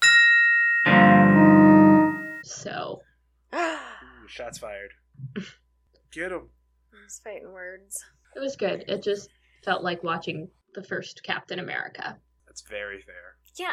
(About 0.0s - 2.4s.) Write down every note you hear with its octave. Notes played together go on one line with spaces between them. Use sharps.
F6 A#6 E7
G2 D3 F3 A#3
D#4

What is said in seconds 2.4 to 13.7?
so Ooh, shots fired. Get him. Those fighting words. It was good. It just felt like watching the first Captain America. That's very fair. Yeah,